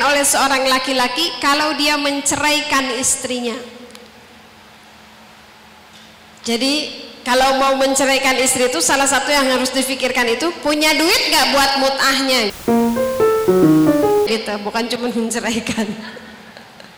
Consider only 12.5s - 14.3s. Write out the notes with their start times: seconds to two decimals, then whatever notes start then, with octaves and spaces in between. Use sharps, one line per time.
12.68 A#3
12.96 C5
13.20 A4
13.48 F#3
13.62 D#3
13.87 D4
14.03 G#4